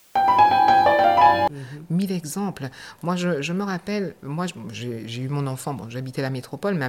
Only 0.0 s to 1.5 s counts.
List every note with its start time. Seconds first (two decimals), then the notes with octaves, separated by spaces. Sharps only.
0.15 G5
0.28 B5
0.38 G#5
0.51 G5
0.68 G5
0.86 D5
0.99 G5
1.04 F5
1.17 B5
1.21 G#5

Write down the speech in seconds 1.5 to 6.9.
Mhm. Mille exemples. Moi, je, je me rappelle, moi, j'ai eu mon enfant, bon, j'habitais la métropole, ma